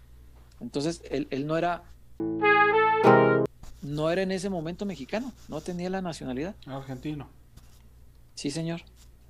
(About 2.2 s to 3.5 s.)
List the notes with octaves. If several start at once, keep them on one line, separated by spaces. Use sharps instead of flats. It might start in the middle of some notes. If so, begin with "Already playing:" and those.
Already playing: A2 E3
G#4
A4
C3 E3 G#3 C4 A#4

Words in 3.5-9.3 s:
no era en ese momento mexicano, no tenía la nacionalidad. Argentino. Sí, señor.